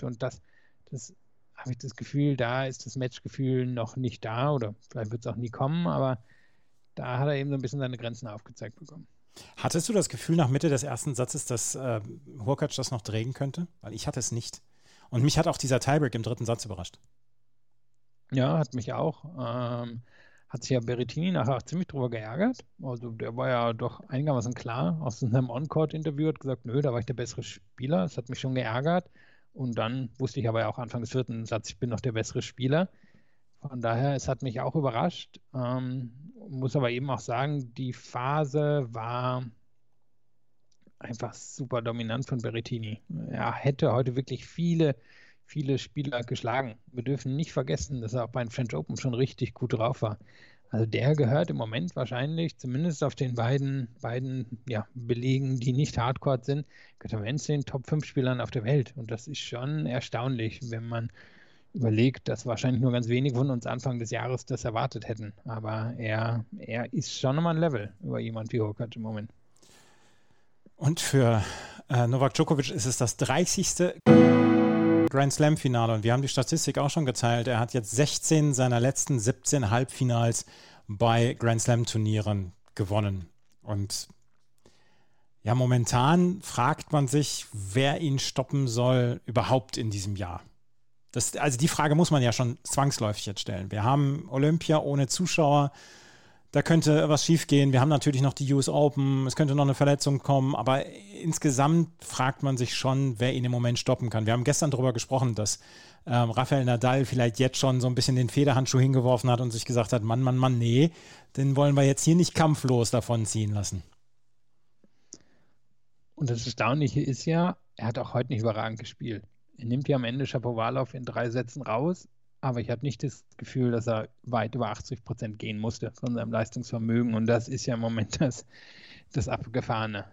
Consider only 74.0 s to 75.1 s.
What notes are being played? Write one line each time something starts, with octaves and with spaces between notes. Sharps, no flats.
A2 E3 B3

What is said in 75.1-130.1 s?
Grand Slam Finale und wir haben die Statistik auch schon geteilt. Er hat jetzt 16 seiner letzten 17 Halbfinals bei Grand Slam Turnieren gewonnen. Und ja, momentan fragt man sich, wer ihn stoppen soll überhaupt in diesem Jahr. Das, also die Frage muss man ja schon zwangsläufig jetzt stellen. Wir haben Olympia ohne Zuschauer da könnte was schiefgehen. Wir haben natürlich noch die US Open, es könnte noch eine Verletzung kommen, aber insgesamt fragt man sich schon, wer ihn im Moment stoppen kann. Wir haben gestern darüber gesprochen, dass ähm, Rafael Nadal vielleicht jetzt schon so ein bisschen den Federhandschuh hingeworfen hat und sich gesagt hat, Mann, Mann, Mann, nee, den wollen wir jetzt hier nicht kampflos davon ziehen lassen. Und das Erstaunliche ist ja, er hat auch heute nicht überragend gespielt. Er nimmt ja am Ende Shapovalov in drei Sätzen raus, aber ich habe nicht das Gefühl, dass er weit über 80 Prozent gehen musste von seinem Leistungsvermögen. Und das ist ja im Moment das, das Abgefahrene.